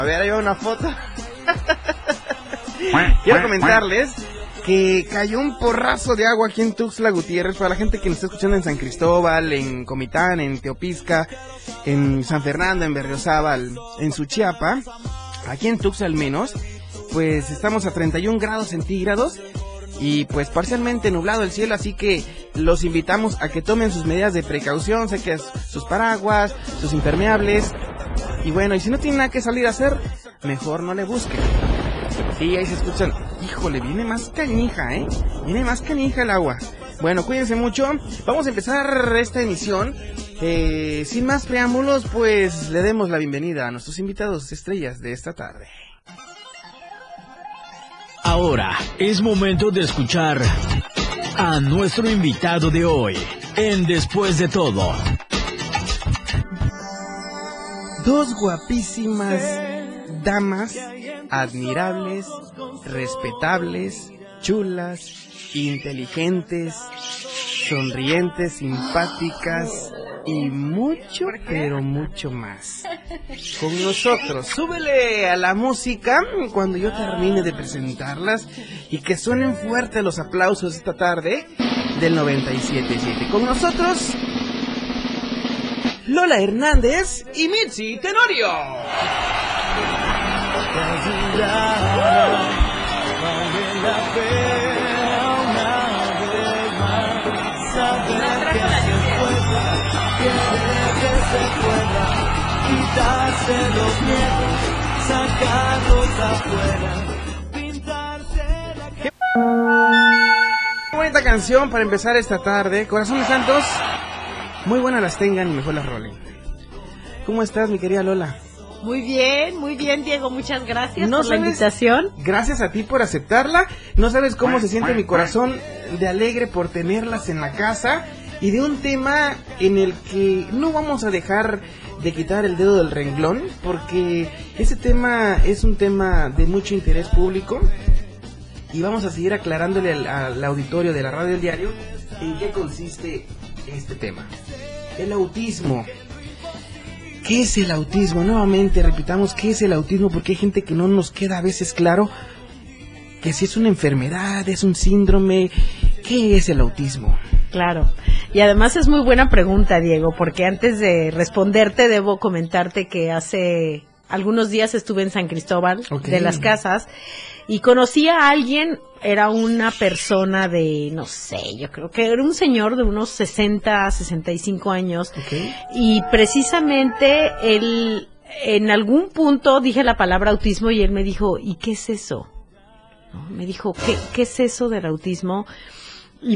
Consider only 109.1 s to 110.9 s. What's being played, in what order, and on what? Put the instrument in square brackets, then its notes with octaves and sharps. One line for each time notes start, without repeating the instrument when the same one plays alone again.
[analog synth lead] F#5
A#3
[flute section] A5 F#6
[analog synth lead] A6
C#7